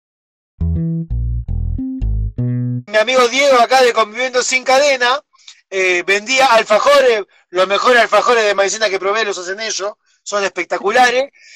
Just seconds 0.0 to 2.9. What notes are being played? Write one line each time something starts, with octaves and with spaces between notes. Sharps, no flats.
E2
E3
A#1
E1
C4
G#1
B2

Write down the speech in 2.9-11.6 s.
mi amigo Diego acá de Conviviendo Sin Cadena, eh, vendía alfajores, los mejores alfajores de maicena que probé los hacen ellos, son espectaculares.